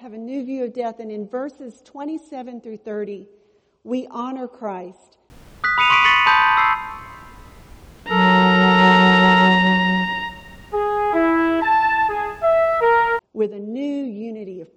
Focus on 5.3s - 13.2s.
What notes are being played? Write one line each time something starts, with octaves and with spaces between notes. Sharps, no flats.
D#6 F#6 B6
B5 D#6 C#7 D#7 F7
C6 C#6 D#6 B6 D7 D#7
C#6 A6 B6 C#7 F#7
A5 B5 C6 D#6 G6
E6 C7
F#3 A4 A#4 A#5
G#4
E4
A5
G#4
E5
A#4